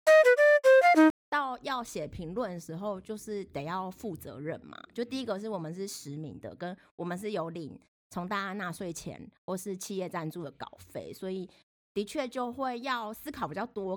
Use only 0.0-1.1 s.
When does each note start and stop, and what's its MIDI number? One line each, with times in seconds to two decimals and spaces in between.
0.07 0.21 75
0.25 0.33 71
0.37 0.56 74
0.64 0.82 72
0.82 0.93 77
0.96 1.07 63